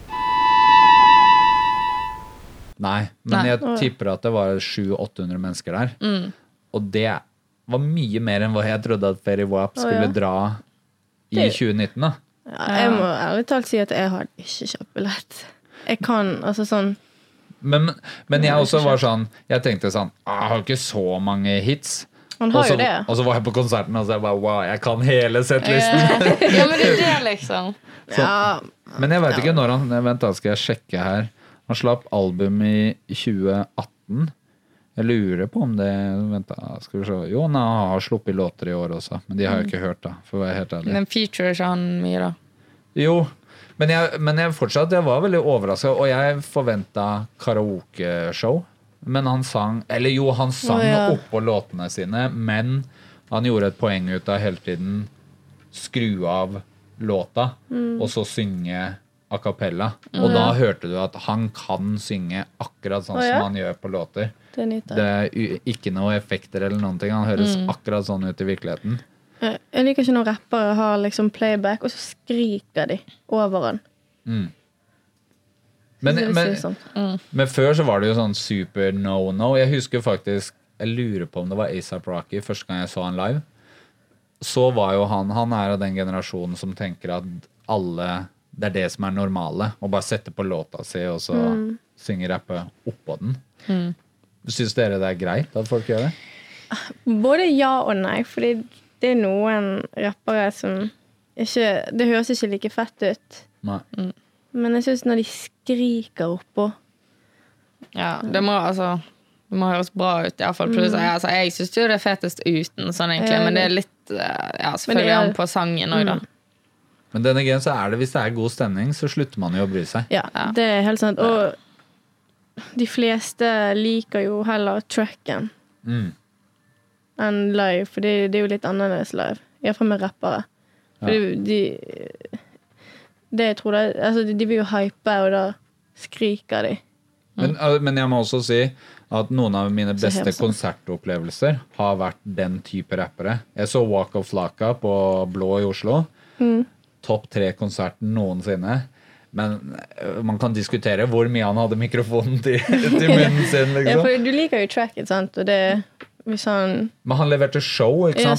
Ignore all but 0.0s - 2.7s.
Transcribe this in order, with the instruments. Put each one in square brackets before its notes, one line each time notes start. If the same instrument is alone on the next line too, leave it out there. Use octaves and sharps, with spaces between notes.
[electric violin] A5 B5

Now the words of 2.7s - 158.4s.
Nei, men Nei. jeg tipper at det var 700-800 mennesker der. Mm. Og det var mye mer enn hva jeg trodde at Ferry Wap skulle ja. dra i 2019. da. Ja, jeg må ærlig talt si at jeg har ikke kjøpt billett. Jeg kan altså sånn Men, men jeg også var sånn Jeg tenkte sånn «Ah, Jeg har ikke så mange hits. Han Og har så, jo det. og så var jeg på konserten og så jeg bare Wow, jeg kan hele settlisten! Ja, men det er det, liksom. Ja, Men jeg veit ikke når han Vent, da skal jeg sjekke her. Han slapp album i 2018. Jeg lurer på om det Vent, da. Skal vi se. Jo, han har sluppet låter i år også, men de har jeg ikke hørt, da. For å være helt ærlig. Men featurer ikke han mye, da. Jo, Men jeg, men jeg fortsatt, jeg var veldig overraska, og jeg forventa karaokeshow. Men han sang Eller jo, han sang oh, ja. oppå låtene sine, men han gjorde et poeng ut av hele tiden skru av låta, Mm. og så synge a cappella. Og da hørte du at han kan synge akkurat sånn oh, ja? som han gjør på låter. Det er, Det er ikke noe effekter eller noen ting. Han høres Mm. akkurat sånn ut i virkeligheten. Jeg jeg liker ikke når rappere har liksom playback, og så skriker de over den. Mm. Men, men, mm. sånn. men før så var det jo sånn super no-no. Jeg husker faktisk Jeg lurer på om det var ASAP Rocky første gang jeg så han live. Så var jo han Han er av den generasjonen som tenker at alle Det er det som er normale. Å bare sette på låta si og så Mm. synge rappe oppå den. Syns dere det er greit at folk gjør det? Både ja og nei, fordi det er noen rappere som ikke Det høres ikke like fett ut. Nei. Men jeg syns når de skriker oppå Ja, det må altså det må høres bra ut, iallfall. Pluss altså, jeg syns jo det er fetest uten, sånn egentlig, men det er litt eh, Ja, selvfølgelig er- an på sangen òg, da. Men denne gangen så er det hvis det er god stemning, så slutter man jo å bry seg. Ja, Ja. det er helt sant. Og de fleste liker jo heller tracken Mm. Enn live, for det, det er jo litt annerledes live. Iallfall med rappere. For Ja. de, de Det jeg tror det Altså, de, de vil jo hype, og da skriker de. Men, uh, men jeg må også si at noen av mine beste konsertopplevelser har vært den type rappere. Jeg så Walk of Flaka på Blå i Oslo. Mm. Topp tre-konserten noensinne. Men uh, man kan diskutere hvor mye han hadde mikrofonen til, til munnen sin. Liksom. Ja, for du liker jo tracket, sant, og det Han Men han leverte show. ikke sant?